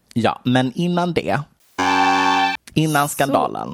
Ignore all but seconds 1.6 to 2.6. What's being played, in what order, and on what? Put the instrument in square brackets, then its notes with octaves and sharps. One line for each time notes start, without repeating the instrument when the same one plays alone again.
[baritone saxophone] F#2 [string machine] G5 A5